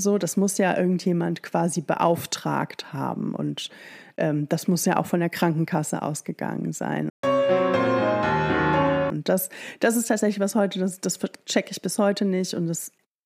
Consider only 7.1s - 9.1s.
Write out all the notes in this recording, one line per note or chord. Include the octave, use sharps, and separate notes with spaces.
C3 C#5
F#3 C4
A#2 C5
G#3 D#4
D#2
D#3 F#3
F#2 C#5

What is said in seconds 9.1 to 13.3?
Und das, das ist tatsächlich was heute, das, das checke ich bis heute nicht und das